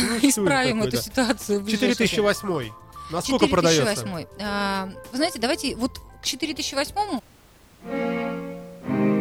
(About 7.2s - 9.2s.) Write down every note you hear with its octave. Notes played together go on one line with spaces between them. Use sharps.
F3 A#3 C#4
C3 D#3 G#3 C4